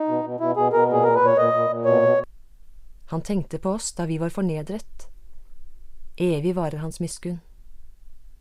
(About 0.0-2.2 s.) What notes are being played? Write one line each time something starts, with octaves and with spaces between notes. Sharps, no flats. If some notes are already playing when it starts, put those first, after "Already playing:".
Already playing: D#4
B2
B2
B2 E4
B2 G#4
B2 A#4
A#2 G#4
A#2 A#4
B4
A#2 C#5
A#2 D#5
A#2
A#2
B2 C#5
B2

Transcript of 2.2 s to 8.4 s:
Han tenkte på oss da vi var fornedret. Evig varer hans miskunn.